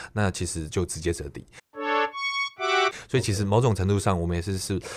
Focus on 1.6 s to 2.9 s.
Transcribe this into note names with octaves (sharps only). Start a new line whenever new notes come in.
D4 A4 C#5
C#6
F#4 G4 E5 F#5 D6